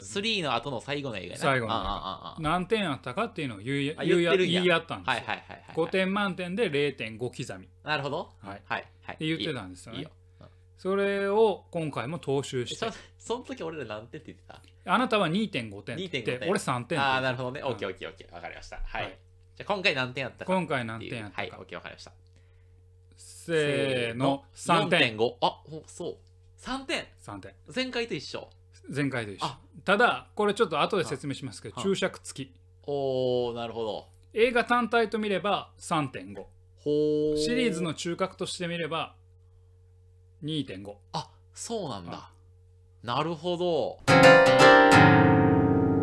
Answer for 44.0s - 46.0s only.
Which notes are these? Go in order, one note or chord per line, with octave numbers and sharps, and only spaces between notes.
C#3 E3 F#3 C4
B4 C5 D5 F5 A#5 B5
C3 G3
D4 E4 G4 A#4 C5 D5
F#2 A2 C3 D#3 F#3 D#4